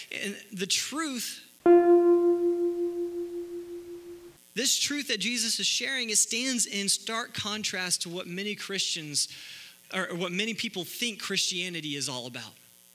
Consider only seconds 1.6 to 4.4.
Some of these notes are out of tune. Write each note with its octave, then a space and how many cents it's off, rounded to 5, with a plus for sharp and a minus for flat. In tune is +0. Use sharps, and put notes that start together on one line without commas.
F4 -10